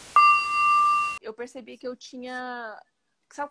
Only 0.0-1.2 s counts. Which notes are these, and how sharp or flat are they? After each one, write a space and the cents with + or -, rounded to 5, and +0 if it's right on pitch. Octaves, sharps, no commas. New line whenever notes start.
D6 +10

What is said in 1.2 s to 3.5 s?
eu percebi que eu tinha. Sabe